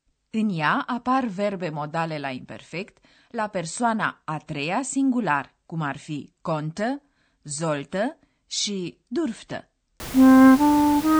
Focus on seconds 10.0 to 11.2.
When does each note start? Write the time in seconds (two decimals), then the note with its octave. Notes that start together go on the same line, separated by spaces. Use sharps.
10.14 C4
10.58 D4
11.02 D#4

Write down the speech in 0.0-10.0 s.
În ea apar verbe modale la imperfect, la persoana a treia singular, cum ar fi contă, zoltă și durftă.